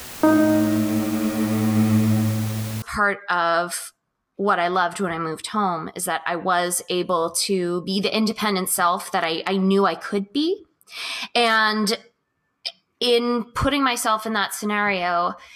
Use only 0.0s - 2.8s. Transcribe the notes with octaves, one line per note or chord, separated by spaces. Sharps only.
A2 D#4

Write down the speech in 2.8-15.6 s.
part of what I loved when I moved home is that I was able to be the independent self that I, I knew I could be. And in putting myself in that scenario